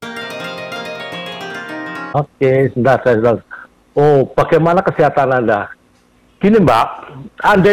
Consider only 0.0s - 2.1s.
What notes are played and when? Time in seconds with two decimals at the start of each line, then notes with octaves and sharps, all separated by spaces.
0.02 A#3 G4
0.16 C3 F5
0.30 D#5
0.40 F3 F5
0.58 C3 D#5
0.72 A#3 F5
0.85 D#5
0.95 C3 C#5
1.12 F3 C#5
1.26 G#4
1.32 C3
1.41 G4
1.50 A#3 F4
1.68 C3 D#4
1.86 F3
1.95 C#4